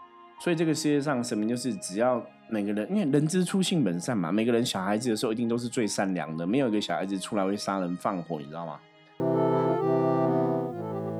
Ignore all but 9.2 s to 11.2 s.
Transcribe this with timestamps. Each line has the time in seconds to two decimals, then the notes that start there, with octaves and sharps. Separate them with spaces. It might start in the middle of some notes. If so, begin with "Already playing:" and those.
Already playing: C3 E3
9.33 A4
9.52 E4
9.64 F4
9.77 C3 E3 G4
10.23 B3
10.68 A2 E3 F4
10.79 A4
10.90 G4
11.02 G4